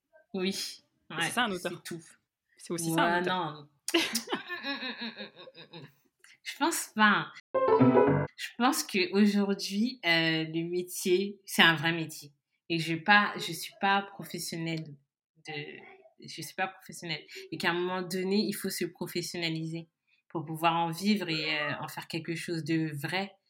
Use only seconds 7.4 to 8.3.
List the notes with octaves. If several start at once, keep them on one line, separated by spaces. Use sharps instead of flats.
C5
A4 B5
C3 B3
G#4 B4
G1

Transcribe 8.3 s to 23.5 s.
Je pense que aujourd'hui, euh, le métier, c'est un vrai métier. Et je pas, je suis pas professionnelle de, je suis pas professionnelle. Et qu'à un moment donné, il faut se professionnaliser pour pouvoir en vivre et euh, en faire quelque chose de vrai.